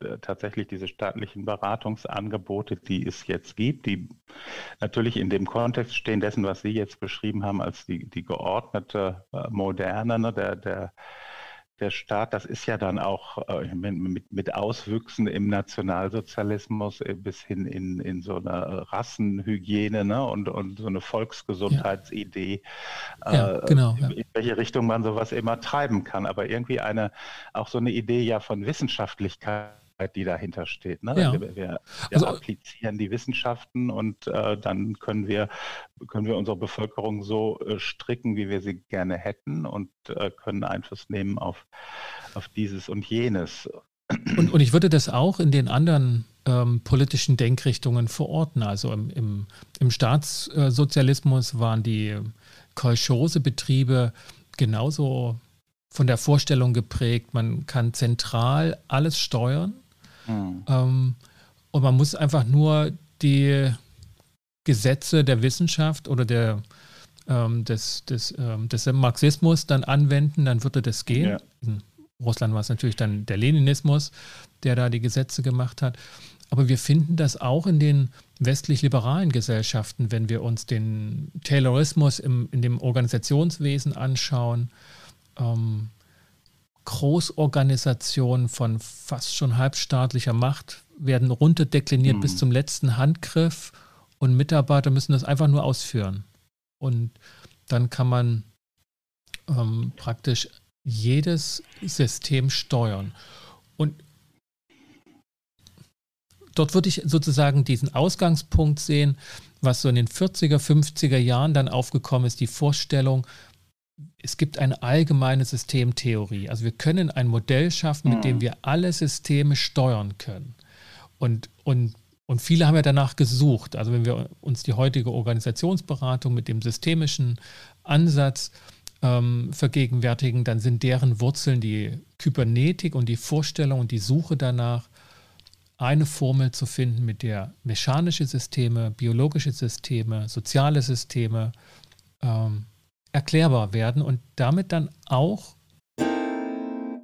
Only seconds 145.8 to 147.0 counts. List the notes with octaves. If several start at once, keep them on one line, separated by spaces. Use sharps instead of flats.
A#3 C4 D#4 E4 A4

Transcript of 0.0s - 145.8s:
äh, tatsächlich diese staatlichen Beratungsangebote, die es jetzt gibt, die natürlich in dem Kontext stehen dessen, was Sie jetzt beschrieben haben, als die, die geordnete äh, Moderne, ne, der, der der Staat, das ist ja dann auch äh, mit, mit, Auswüchsen im Nationalsozialismus äh, bis hin in, in so eine Rassenhygiene ne? und, und so eine Volksgesundheitsidee, ja. Ja, äh, genau, ja. in welche Richtung man sowas immer treiben kann. Aber irgendwie eine, auch so eine Idee ja von Wissenschaftlichkeit die dahinter steht. Ne? Ja. Wir, wir, wir also, applizieren die Wissenschaften und äh, dann können wir, können wir unsere Bevölkerung so äh, stricken, wie wir sie gerne hätten und äh, können Einfluss nehmen auf, auf dieses und jenes. Und, und ich würde das auch in den anderen ähm, politischen Denkrichtungen verorten. Also im, im, im Staatssozialismus waren die Kolchosebetriebe genauso von der Vorstellung geprägt, man kann zentral alles steuern Mhm. Ähm, und man muss einfach nur die Gesetze der Wissenschaft oder der, ähm, des, des, ähm, des Marxismus dann anwenden, dann würde das gehen. Ja. In Russland war es natürlich dann der Leninismus, der da die Gesetze gemacht hat. Aber wir finden das auch in den westlich-liberalen Gesellschaften, wenn wir uns den Taylorismus im, in dem Organisationswesen anschauen. Ähm, Großorganisationen von fast schon halbstaatlicher Macht werden runterdekliniert mhm. bis zum letzten Handgriff und Mitarbeiter müssen das einfach nur ausführen. Und dann kann man ähm, praktisch jedes System steuern. Und dort würde ich sozusagen diesen Ausgangspunkt sehen, was so in den 40er, 50er Jahren dann aufgekommen ist, die Vorstellung, es gibt eine allgemeine Systemtheorie. Also wir können ein Modell schaffen, mit dem mhm. wir alle Systeme steuern können. Und, und, und viele haben ja danach gesucht. Also wenn wir uns die heutige Organisationsberatung mit dem systemischen Ansatz ähm, vergegenwärtigen, dann sind deren Wurzeln die Kybernetik und die Vorstellung und die Suche danach, eine Formel zu finden, mit der mechanische Systeme, biologische Systeme, soziale Systeme, ähm, erklärbar werden und damit dann auch